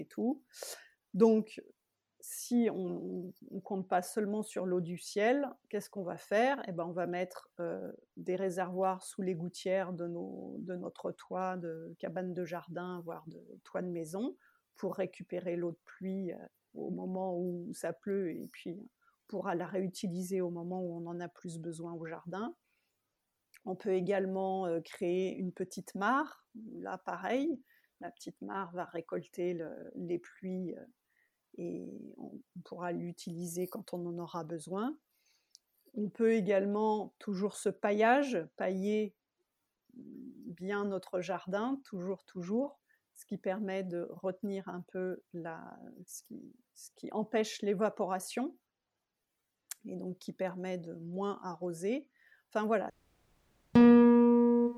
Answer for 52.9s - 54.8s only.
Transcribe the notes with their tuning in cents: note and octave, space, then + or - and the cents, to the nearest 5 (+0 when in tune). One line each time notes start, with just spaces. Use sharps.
A#3 +40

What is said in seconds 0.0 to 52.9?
et tout. Donc, si on ne compte pas seulement sur l'eau du ciel, qu'est-ce qu'on va faire? Eh ben, On va mettre des réservoirs sous les gouttières de, nos, de notre toit de cabane de jardin, voire de toit de maison, pour récupérer l'eau de pluie au moment où ça pleut et puis pourra la réutiliser au moment où on en a plus besoin au jardin. On peut également créer une petite mare. Là, pareil, la petite mare va récolter les pluies et on pourra l'utiliser quand on en aura besoin. On peut également toujours ce paillage, pailler bien notre jardin, toujours, toujours, ce qui permet de retenir un peu la, ce, qui, empêche l'évaporation et donc qui permet de moins arroser. Enfin voilà,